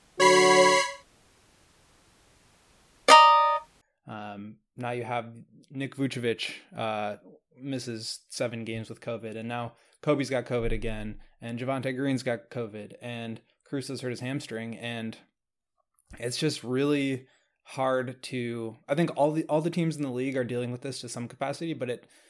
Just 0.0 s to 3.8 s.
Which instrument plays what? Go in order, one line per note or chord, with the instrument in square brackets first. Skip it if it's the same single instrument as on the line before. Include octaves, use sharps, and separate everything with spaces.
[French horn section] D3 F#3 F#4 [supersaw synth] C#5 B5 C7
[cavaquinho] D5 D#5 A#5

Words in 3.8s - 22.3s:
Um, now you have Nick Vucevic uh, misses seven games with COVID, and now Coby's got COVID again, and Javonte Green's got COVID, and Cruz has hurt his hamstring, and it's just really hard to. I think all the all the teams in the league are dealing with this to some capacity, but it